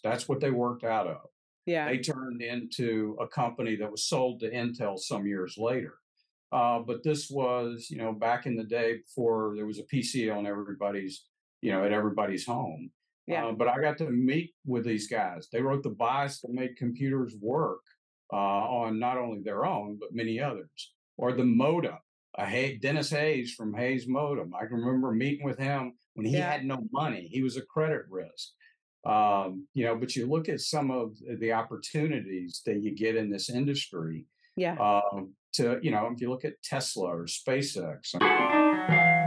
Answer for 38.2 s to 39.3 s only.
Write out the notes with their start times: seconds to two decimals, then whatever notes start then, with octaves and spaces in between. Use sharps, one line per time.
38.21 F#4 G#4 A4 B4 F#5
38.35 C4 D4 F4
38.50 D4 D#4
38.73 F#3
38.89 E3 F#3 F5